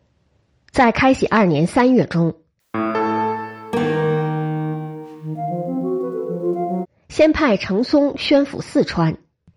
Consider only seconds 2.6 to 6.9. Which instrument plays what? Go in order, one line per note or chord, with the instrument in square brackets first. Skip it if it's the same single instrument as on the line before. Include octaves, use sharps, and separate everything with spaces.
[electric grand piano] A2
A4
[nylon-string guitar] D#3 A#3
[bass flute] D#3
F5
F3
C4
F#4
B4
A4
F3
F4
F5
F#3